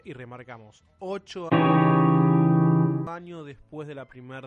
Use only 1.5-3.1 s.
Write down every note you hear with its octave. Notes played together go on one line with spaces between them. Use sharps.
C#3 E3 D#4 G4 C#5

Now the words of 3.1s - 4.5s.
años después de la primera